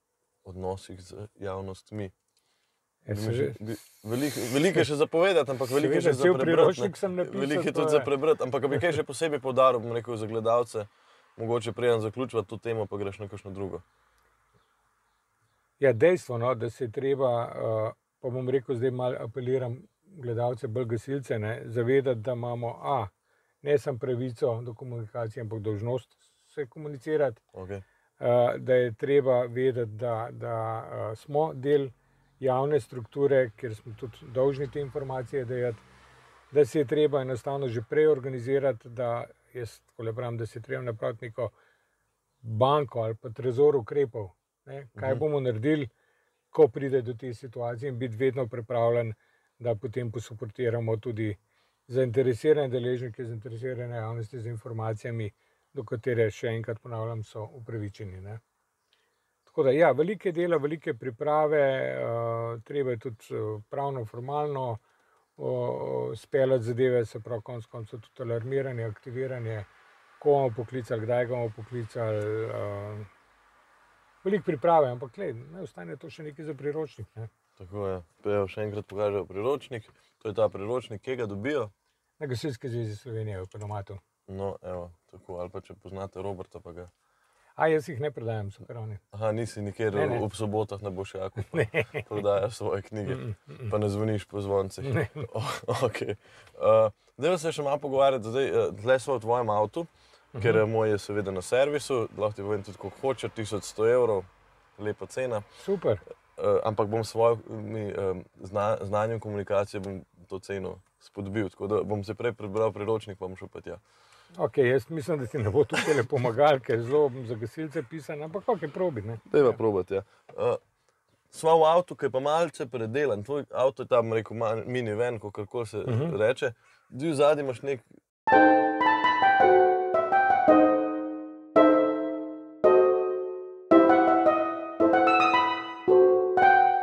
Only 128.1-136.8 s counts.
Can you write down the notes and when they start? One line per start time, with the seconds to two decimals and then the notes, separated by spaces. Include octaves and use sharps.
128.27 A5
128.32 D#4 A4 C5 G5
128.81 B5
128.86 A5
129.04 B5
129.22 G5
129.40 F#4 A4 C5 F#5
129.94 E5
130.12 G5
130.30 F#5
130.48 D#4 A4 C5 D#5
131.56 D#4 A4 C5 E5
132.64 F#4 A4 C5 D#5
133.71 E4 G4 C5 E5
133.89 F#5
134.07 E5
134.26 D#5
134.80 E4 A4 C5 E5
134.93 F#5
135.07 E6
135.20 D#6
135.34 B5
135.88 F#4 A4 C5
136.37 F#5
136.42 G5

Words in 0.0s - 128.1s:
odnosih z javnostmi. Ja, Veliko, veliko je še za povedati, ampak veliko je še za prebrati. Veliko je tudi za prebrati, ampak bi kaj še posebej poudaril, bom rekel, za gledalce, mogoče preden zaključiti to temo, pa greš na kakšno drugo. Ja, dejstvo, no, da se je treba, uh, pa bom rekel, zdaj malo apeliram gledalce, bolj gasilce, ne, zavedati, da imamo A, ne samo pravico do komunikacije, ampak dolžnost se komunicirati. Okay. uh, da je treba vedeti, da, da uh, smo del javne strukture, ker smo tudi dolžni te informacije dajati, da se je treba enostavno že prej organizirati, da jaz tako pravim, da se je treba napraviti neko banko ali pa trezor ukrepov. Ne? Kaj Mhm. bomo naredili, ko pride do te situacije, in biti vedno pripravljen, da potem posuportiramo tudi zainteresirane deležnike, zainteresirane javnosti z informacijami, do katere, še enkrat ponavljam, so upravičeni. Ne? Tako da, ja, velike dela, velike priprave, uh, treba je tudi uh, pravno, formalno uh, speljati zadeve, se pravi, konec koncev tudi alarmiranje, aktiviranje, ko bomo poklicali, kdaj bomo poklicali. Uh, Veliko priprave, ampak le, ne ostane to še nekaj za priročnik. Ne? Tako je. Pejo še enkrat pokažejo priročnik. To je ta priročnik, ki ga dobijo. Na Gasilski zvezi Slovenije, v Pedomatu. No, evo, tako. Ali pa če poznate Roberta, pa ga. A jaz jih ne predajam, so karavni. Aha, nisi nikjer Ne, ne. ob sobotah na Bošjaku, pa prodajaš svoje knjige, pa ne zvoniš po zvoncih. Okay. uh, Zdaj se še malo pogovarjati, zdaj uh, tle smo v tvojem avtu, ker uh, moj je seveda na servisu, lahko ti povem tudi, koliko hoče, 1100 evrov, lepa cena. Super. Uh, ampak bom s svojim um, zna, znanjem komunikacije to ceno spodbil. Tako da bom se prej prebral priročnik, pa bom šel pa tja. Okay, jaz mislim, da ti ne bo tukaj le pomagal, ker je zelo za gasilce pisan, ampak ok, probi. Ne? Dejva probati. Ja. Uh, Smo v avtu, ki je pa malce predelan. Tvoj avto je tam, rekel, minivan, kako se uh Mhm. -huh. reče. Ti zadnji imaš nek